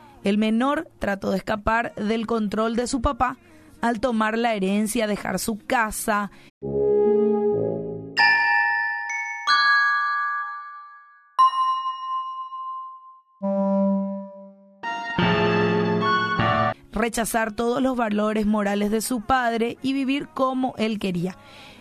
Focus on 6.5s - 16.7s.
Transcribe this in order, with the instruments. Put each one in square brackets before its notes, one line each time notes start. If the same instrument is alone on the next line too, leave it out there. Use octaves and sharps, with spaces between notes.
[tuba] C#2 [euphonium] G#4
[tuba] A3
A1
[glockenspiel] G#5 A#5 A6 A#6 F7
C#7
D6 F#6 G#6
[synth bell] C6
[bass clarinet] G3
[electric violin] F5 A#5
[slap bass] A2 F3 [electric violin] G#4 A5
[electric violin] C#6 F#6
[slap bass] A2 [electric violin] D5 F#5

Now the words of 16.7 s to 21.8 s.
rechazar todos los valores morales de su padre y vivir como él quería.